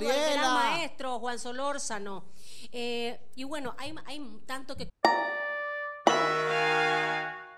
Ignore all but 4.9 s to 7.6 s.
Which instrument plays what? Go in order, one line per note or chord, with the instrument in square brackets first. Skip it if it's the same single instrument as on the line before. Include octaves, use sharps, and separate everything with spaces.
[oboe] D5 [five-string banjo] A#5
[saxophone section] D#3 [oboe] F#4 [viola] E5 [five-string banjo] B5
[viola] F5 G#5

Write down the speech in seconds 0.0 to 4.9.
al maestro Juan Solórzano. Eh, y bueno, hay, hay tanto que